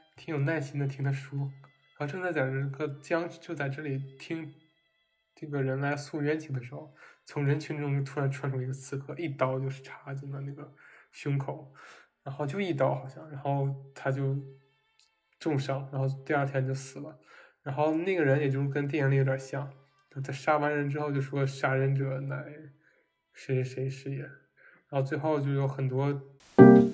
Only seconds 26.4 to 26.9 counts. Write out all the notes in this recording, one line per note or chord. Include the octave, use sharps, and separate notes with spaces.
C3 G3 A#3 G4